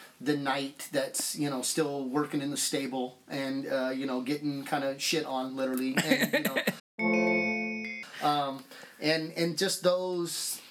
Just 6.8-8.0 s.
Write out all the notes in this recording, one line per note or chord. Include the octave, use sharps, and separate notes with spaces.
A2 F3 A3 C#7
D#7
C#7
C7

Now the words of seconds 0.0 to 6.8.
the knight that's you know still working in the stable and uh, you know getting kind of shit on literally, and you know,